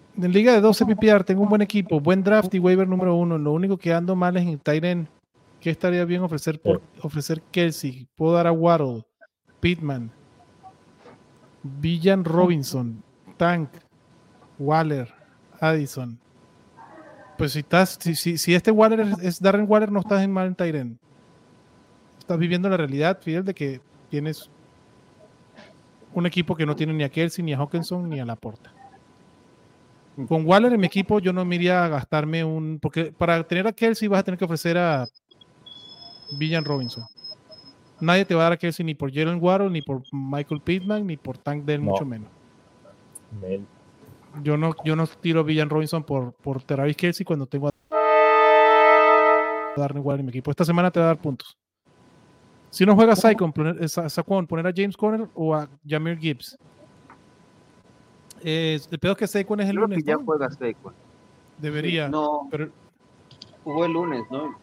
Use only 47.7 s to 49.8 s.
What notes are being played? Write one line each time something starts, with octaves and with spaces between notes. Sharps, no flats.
D#4 A4 D#5 E5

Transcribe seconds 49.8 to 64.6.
Darren Waller en mi equipo. Esta semana te va a dar puntos. Si no juega Saquon, poner, Saquon, poner a James Conner o a Jameer Gibbs. Eh, el peor es que Saquon es el Creo que lunes, ya ¿no? juega Saquon. Debería. No, Pero, jugó el lunes, ¿no?